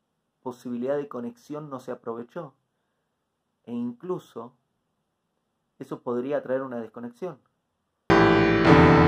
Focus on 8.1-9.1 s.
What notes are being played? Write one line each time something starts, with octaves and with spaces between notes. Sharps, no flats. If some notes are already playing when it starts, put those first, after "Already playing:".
Already playing: A#1 A2 E3 G4
F1 E2 D3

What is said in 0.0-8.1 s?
posibilidad de conexión no se aprovechó. E incluso eso podría traer una desconexión.